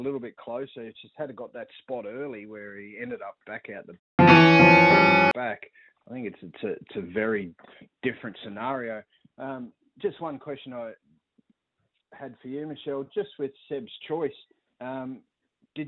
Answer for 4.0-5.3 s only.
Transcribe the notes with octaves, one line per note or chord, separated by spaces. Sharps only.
F3
E3 C#4
F3
G3